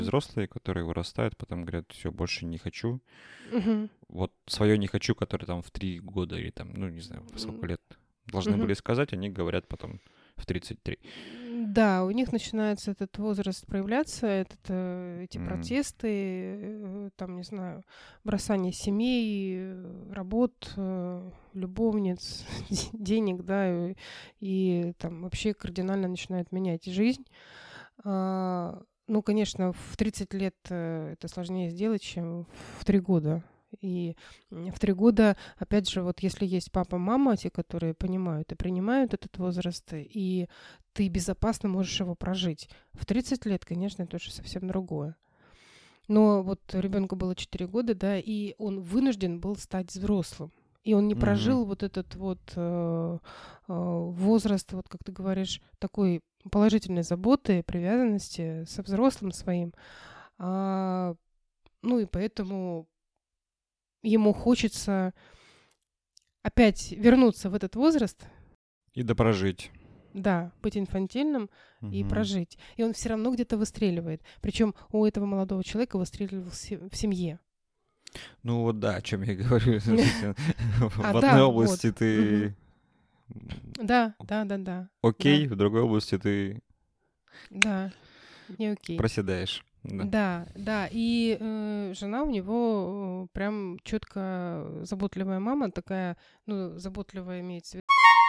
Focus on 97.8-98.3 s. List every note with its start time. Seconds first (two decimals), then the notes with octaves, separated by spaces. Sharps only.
97.90 C#6
97.97 C6
98.03 A#5 C#6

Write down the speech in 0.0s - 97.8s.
взрослые, которые вырастают, потом говорят, все больше не хочу. Угу. Вот свое не хочу, которое там в три года или там, ну не знаю, сколько лет должны угу. были сказать, они говорят потом в 33. Да, у них начинается этот возраст проявляться, этот, э, эти mm. протесты, э, там, не знаю, бросание семей, работ, э, любовниц, денег, да, и, и там вообще кардинально начинают менять жизнь. А, ну, конечно, в 30 лет это сложнее сделать, чем в 3 года. И в три года, опять же, вот если есть папа, мама, те, которые понимают и принимают этот возраст, и ты безопасно можешь его прожить. В 30 лет, конечно, это уже совсем другое. Но вот ребенку было 4 года, да, и он вынужден был стать взрослым. И он не mm-hmm. прожил вот этот вот э, э, возраст, вот как ты говоришь, такой положительной заботы, привязанности со взрослым своим. А, ну и поэтому ему хочется опять вернуться в этот возраст. И допрожить. Да, быть инфантильным угу. и прожить. И он все равно где-то выстреливает. Причем у этого молодого человека выстреливал в семье. Ну вот да, о чем я говорю. В а, одной области ты... Да, да, да, да. Окей, в другой области ты... Да, не окей. Проседаешь. Да, да, да. И э, жена у него э, прям четко заботливая мама, такая, ну, заботливая имеется в